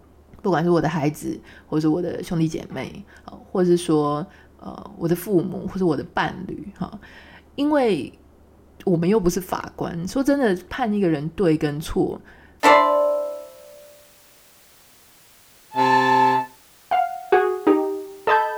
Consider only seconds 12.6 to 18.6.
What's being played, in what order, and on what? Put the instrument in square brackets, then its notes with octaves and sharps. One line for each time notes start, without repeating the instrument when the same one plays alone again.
[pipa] D4 E4 C5 D5
[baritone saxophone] C3 [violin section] A5
[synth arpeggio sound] F5 F#5
F#4 G#4
D#4 G4
A4 D#5 A5 B5 G6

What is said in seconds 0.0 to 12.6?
不管是我的孩子，或者我的兄弟姐妹，或者是说呃我的父母，或者我的伴侣，哈，因为我们又不是法官，说真的，判一个人对跟错。